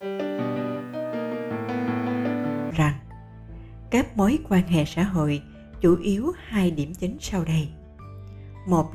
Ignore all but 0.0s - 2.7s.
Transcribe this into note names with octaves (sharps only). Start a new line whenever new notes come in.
G3
D4
B2
B2
B2
D#4
A#3
A#3
A2
B3
A2
B3
D4
D3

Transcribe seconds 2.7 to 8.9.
rằng, các mối quan hệ xã hội chủ yếu hai điểm chính sau đây một